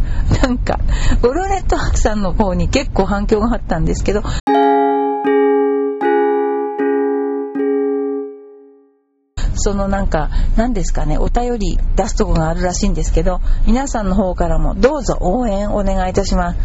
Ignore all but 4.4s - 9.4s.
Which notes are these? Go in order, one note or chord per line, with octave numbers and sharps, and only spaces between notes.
C#4 G#4 G#5
F5
G#5
C#4 G#4
C#4 F4 G#4 G#5
C#4 F4 G#4
C#4 G#4